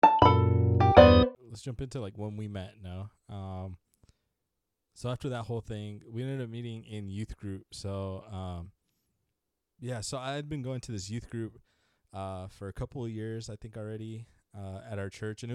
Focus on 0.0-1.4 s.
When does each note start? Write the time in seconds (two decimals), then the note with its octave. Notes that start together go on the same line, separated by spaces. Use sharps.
0.03 A5
0.22 F#2 A#2 A4 B5
0.80 G4
0.97 E2 G2 B3 C5 D5 D#6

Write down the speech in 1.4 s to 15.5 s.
Let's jump into like when we met. No. Um, so after that whole thing, we ended up meeting in youth group. So um, yeah, so I had been going to this youth group uh, for a couple of years, I think already uh, at our church, and it